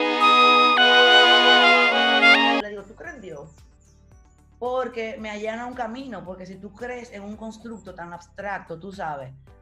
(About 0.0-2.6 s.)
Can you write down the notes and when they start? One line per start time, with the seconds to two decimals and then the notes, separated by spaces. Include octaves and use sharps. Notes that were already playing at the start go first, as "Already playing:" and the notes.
Already playing: B3 D#4 G#4
0.20 D#6
0.77 B3 F4 G#4 B4 D#5 F#5
1.64 F5
1.92 A#3 C#4 G#4 D#5 F#5
2.21 F5
2.35 A#5